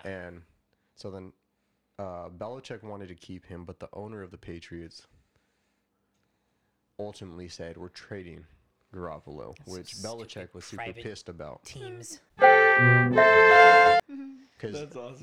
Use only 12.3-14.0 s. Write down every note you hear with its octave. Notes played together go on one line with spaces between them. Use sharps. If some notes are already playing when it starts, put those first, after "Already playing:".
G4 A4 C5 G5
B2
A4 C5 E5
F5